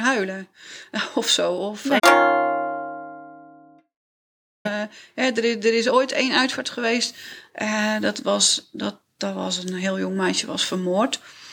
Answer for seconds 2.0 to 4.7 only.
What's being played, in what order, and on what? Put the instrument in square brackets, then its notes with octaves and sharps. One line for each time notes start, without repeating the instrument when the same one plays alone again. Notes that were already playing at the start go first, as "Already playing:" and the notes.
[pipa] D#3 C#4 F4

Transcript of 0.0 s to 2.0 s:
huilen. Of zo. Of, Nee.